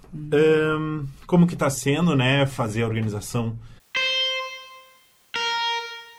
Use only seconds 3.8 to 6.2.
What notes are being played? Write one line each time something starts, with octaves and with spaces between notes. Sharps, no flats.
C5
A#4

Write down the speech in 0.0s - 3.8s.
uh, como que está sendo, né, fazer a organização